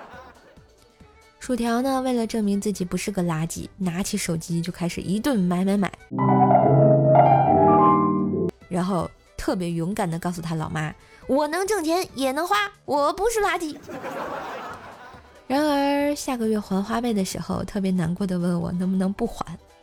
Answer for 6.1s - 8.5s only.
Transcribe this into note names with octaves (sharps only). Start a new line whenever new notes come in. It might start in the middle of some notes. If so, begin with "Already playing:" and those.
Already playing: C3 D#3 G3
B5
F#5
F#5
F5
C#3 E3 A3 C4 E5
D#5
D#5
F5
G5
F#5
G2 D#3 G3 A#3 E5
G#5
D6
C6
F3 A3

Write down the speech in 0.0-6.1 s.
薯条呢，为了证明自己不是个垃圾，拿起手机就开始一顿买买买，